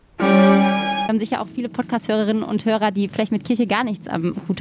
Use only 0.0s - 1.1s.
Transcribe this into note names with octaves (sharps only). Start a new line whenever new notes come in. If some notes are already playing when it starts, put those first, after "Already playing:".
G3 C#4
G#5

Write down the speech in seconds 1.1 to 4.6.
haben sicher auch viele Podcast-Hörerinnen und Hörer, die vielleicht mit Kirche gar nichts am Hut